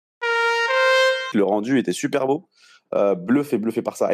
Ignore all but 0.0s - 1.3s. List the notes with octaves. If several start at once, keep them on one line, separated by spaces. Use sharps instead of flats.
A#4
C5